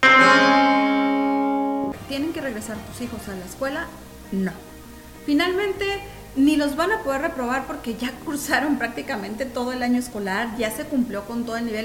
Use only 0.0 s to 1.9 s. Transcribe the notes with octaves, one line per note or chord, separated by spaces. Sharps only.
C4
G#3 C#4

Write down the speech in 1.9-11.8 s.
¿tienen que regresar tus hijos a la escuela? No. Finalmente, ni los van a poder reprobar porque ya cursaron prácticamente todo el año escolar, ya se cumplió con todo el nivel.